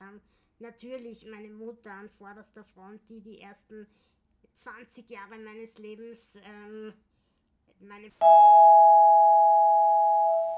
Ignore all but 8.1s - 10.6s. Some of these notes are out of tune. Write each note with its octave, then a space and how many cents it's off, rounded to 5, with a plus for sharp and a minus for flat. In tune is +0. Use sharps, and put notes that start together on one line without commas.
E5 +0 G#5 +5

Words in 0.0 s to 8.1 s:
haben. Natürlich meine Mutter an vorderster Front, die die ersten 20 Jahre meines Lebens ähm, meine